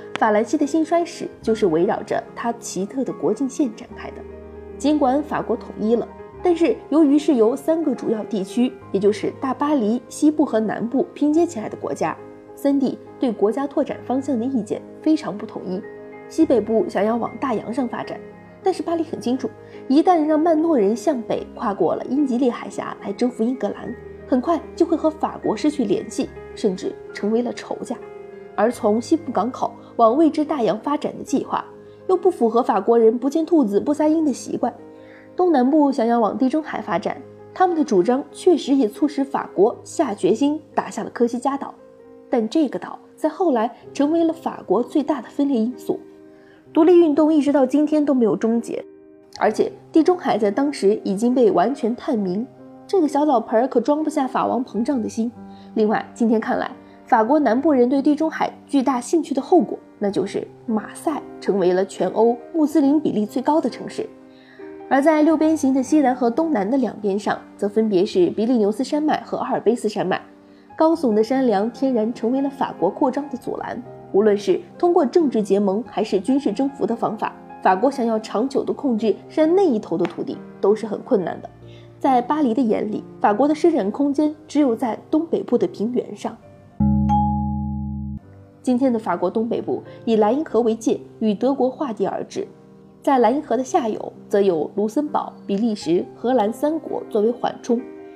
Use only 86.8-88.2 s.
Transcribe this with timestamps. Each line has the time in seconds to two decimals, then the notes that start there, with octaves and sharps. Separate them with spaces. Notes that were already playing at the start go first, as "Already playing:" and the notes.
Already playing: D#2 C#3 G#3
87.09 G#5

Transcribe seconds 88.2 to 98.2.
今天的法国东北部以莱茵河为界，与德国划地而治。在莱茵河的下游，则有卢森堡、比利时、荷兰三国作为缓冲。